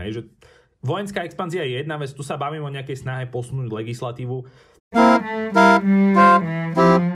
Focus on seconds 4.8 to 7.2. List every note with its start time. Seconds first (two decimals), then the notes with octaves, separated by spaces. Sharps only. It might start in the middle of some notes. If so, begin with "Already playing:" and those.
4.95 A#3 C4 E4 A#4 F5
5.25 A3
5.55 G3 E4 A#4 F5
5.85 G3
6.16 F4 C5 F5
6.46 E3
6.75 F3 C4 E4 G4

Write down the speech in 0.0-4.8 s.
Hej, že Vojenská expanzia je jedna vec, tu sa bavím o nejakej snahe posunúť legislatívu.